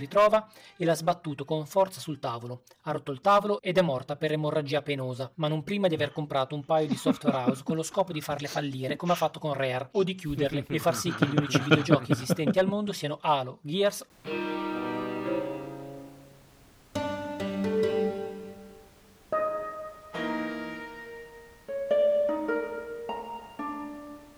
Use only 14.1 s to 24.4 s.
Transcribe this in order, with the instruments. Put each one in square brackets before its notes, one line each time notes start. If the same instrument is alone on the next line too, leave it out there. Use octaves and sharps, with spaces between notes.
[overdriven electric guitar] G3 [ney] D#4 [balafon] F4 A#4
[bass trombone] B2
[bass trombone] C#3 [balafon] E4 C5 C#5
[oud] D4
G3
A3
G3
[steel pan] D#5
[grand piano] E3 A#3 D#4 [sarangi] A#4
[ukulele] C#5
D5
D#4
A#4
A#5
D4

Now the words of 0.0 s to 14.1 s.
ritrova e l'ha sbattuto con forza sul tavolo. Ha rotto il tavolo ed è morta per emorragia penosa, ma non prima di aver comprato un paio di software house con lo scopo di farle fallire come ha fatto con Rare o di chiuderle e far sì che gli unici videogiochi esistenti al mondo siano Halo, Gears,